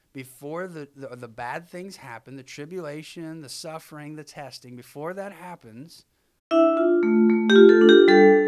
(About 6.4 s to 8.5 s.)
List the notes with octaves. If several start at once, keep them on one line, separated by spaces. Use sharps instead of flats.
D4 E4 E5
F4
A3
A3
G4
F4
A4
D4
G4
G3 A4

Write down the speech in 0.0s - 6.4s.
before the, the, the bad things happen, the tribulation, the suffering, the testing, before that happens,